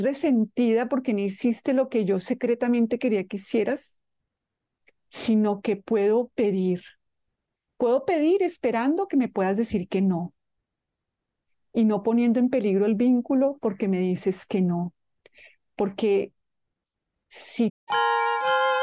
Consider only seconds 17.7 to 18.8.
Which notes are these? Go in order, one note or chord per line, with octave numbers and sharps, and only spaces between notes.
A#4 G#5 C6 F6 G#6
C5 G#5 C6 F6 G#6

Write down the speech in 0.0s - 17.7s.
resentida porque no hiciste lo que yo secretamente quería que hicieras, sino que puedo pedir. Puedo pedir esperando que me puedas decir que no y no poniendo en peligro el vínculo porque me dices que no. Porque si